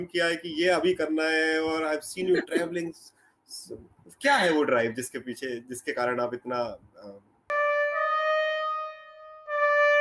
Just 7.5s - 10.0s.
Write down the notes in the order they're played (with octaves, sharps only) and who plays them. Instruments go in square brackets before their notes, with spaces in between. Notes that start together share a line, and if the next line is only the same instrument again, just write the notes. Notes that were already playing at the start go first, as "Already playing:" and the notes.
Already playing: [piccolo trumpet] D5
D#5
D5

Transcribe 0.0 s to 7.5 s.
किया है कि ये अभी करना है और आई सीन यू ट्रैवलिंग क्या है वो ड्राइव जिसके पीछे जिसके कारण आप इतना